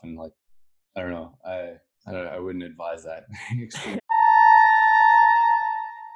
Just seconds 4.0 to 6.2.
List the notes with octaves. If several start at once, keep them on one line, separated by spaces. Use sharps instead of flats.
A5 A#5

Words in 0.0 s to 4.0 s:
And like, I don't know, I, I don't know, I wouldn't advise that.